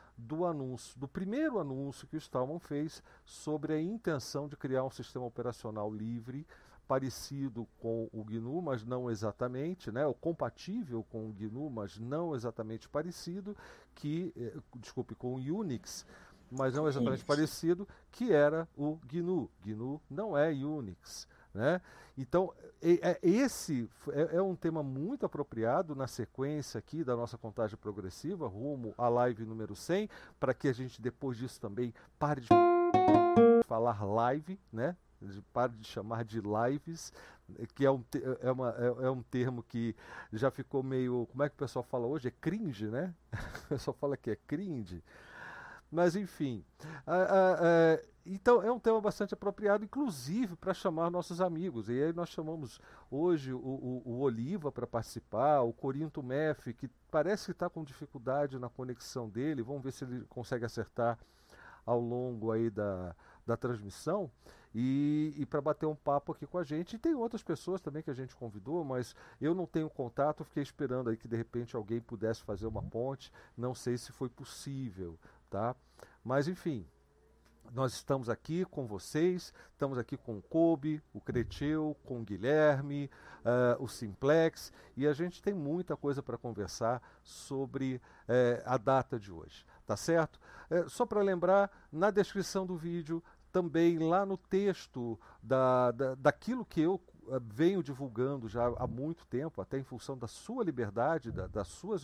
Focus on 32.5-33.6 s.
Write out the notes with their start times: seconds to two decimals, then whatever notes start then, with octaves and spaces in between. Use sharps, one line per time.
32.51 F4
32.94 F#4
33.08 D#4
33.14 F4
33.36 A#3